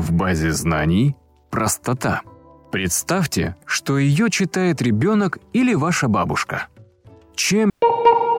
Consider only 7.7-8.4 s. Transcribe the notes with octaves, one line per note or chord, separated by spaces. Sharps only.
A#4
A#4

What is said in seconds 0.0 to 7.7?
в базе знаний– простота. Представьте, что ее читает ребенок или ваша бабушка. Чем